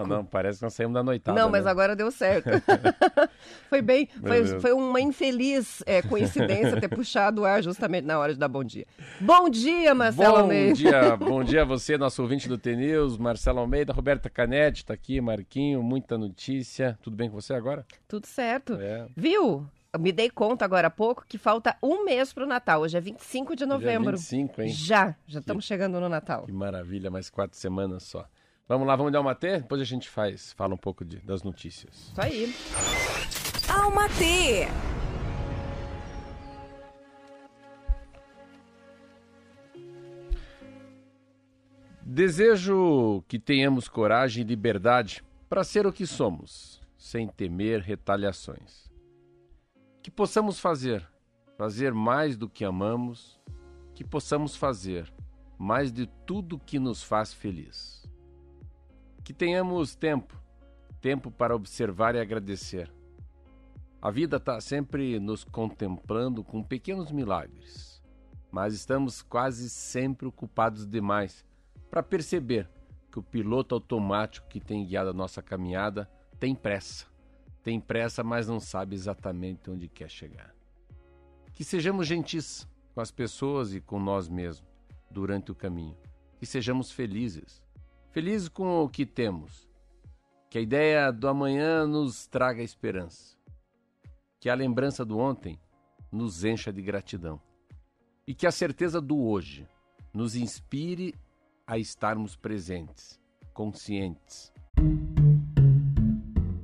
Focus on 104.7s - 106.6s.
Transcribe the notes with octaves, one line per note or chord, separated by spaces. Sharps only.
D#3
D3
C#3
A2
F2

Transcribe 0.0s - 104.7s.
Não, não, parece que nós saímos da noitada. Não, mas né? agora deu certo. foi bem, foi, foi uma infeliz é, coincidência ter puxado o ar justamente na hora de dar bom dia. Bom dia, Marcelo Bom Almeida. dia, bom dia a você, nosso ouvinte do TNews, Marcelo Almeida, Roberta Canetti tá aqui, Marquinho, muita notícia. Tudo bem com você agora? Tudo certo. É. Viu? Eu me dei conta agora há pouco que falta um mês pro Natal. Hoje é 25 de novembro. 25, hein? Já, já estamos chegando no Natal. Que maravilha, mais quatro semanas só. Vamos lá, vamos dar uma T? Depois a gente faz, fala um pouco de- das notícias. Isso aí. Alma T. Desejo que tenhamos coragem e liberdade para ser o que somos, sem temer retaliações. Que possamos fazer, fazer mais do que amamos, que possamos fazer mais de tudo que nos faz feliz. Que tenhamos tempo, tempo para observar e agradecer. A vida está sempre nos contemplando com pequenos milagres, mas estamos quase sempre ocupados demais para perceber que o piloto automático que tem guiado a nossa caminhada tem pressa. Tem pressa, mas não sabe exatamente onde quer chegar. Que sejamos gentis com as pessoas e com nós mesmos durante o caminho. Que sejamos felizes. Felizes com o que temos. Que a ideia do amanhã nos traga esperança. Que a lembrança do ontem nos encha de gratidão. E que a certeza do hoje nos inspire a estarmos presentes, conscientes